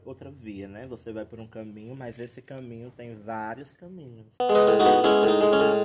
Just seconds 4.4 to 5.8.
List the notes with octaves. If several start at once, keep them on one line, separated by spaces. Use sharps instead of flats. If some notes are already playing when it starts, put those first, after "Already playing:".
Already playing: B3
G#3
B4 D#5
A2
D#4 F#4
B3
G#3 C#4 E4
A2
D#4
G#3
C#4
A2